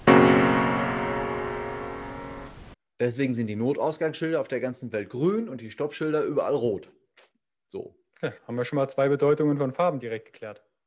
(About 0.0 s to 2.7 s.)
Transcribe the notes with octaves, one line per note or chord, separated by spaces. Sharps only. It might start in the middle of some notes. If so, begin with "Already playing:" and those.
B1 F#2 C#3 A#3 C4 F#4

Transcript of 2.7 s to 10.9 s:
Deswegen sind die Notausgangsschilder auf der ganzen Welt grün und die Stoppschilder überall rot. So. Ja, haben wir schon mal zwei Bedeutungen von Farben direkt geklärt.